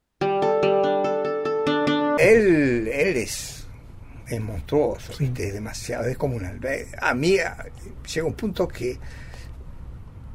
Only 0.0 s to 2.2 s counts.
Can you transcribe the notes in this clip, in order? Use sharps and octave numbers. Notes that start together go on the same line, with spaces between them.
G3
A4
G3
D4
A4
A4
A4
D4
D4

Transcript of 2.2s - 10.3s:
Eh, él, él es, es monstruoso, ¿viste? es demasiado, es descomunal. A mí llega un punto que